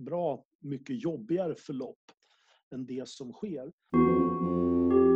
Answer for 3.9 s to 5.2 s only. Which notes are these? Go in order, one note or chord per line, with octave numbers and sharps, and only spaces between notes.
E2 F#4
F2
F2
F2
G4